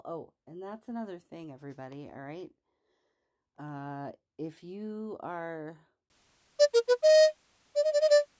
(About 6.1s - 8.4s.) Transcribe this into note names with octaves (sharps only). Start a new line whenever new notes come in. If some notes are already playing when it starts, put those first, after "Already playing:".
D5
A#4
B4
D#5
D5
D#5
D5
D#5
D5